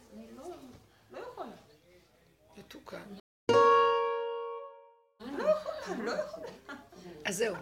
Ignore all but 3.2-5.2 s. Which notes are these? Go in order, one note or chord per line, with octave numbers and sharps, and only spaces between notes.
A#4 C#5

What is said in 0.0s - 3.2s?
אני לא, לא יכולה. מתוקה.